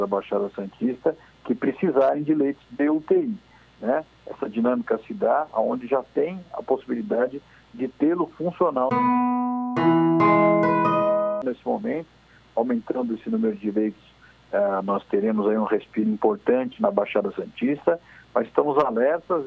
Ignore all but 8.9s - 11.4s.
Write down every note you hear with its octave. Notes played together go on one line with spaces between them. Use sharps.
B3
E3
G#3
B4
D#5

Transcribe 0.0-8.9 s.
da Baixada Santista que precisarem de leitos de UTI. Né? Essa dinâmica se dá onde já tem a possibilidade de tê-lo funcional